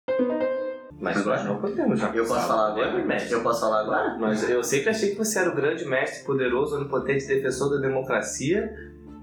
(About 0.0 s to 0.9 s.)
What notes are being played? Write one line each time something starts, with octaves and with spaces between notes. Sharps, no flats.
C5
B3
D#4
C5